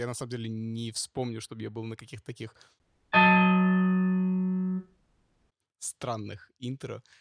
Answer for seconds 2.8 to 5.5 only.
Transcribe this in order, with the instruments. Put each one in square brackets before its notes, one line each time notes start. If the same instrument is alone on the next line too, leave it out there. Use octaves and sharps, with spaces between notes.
[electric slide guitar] F#3 D#5 A5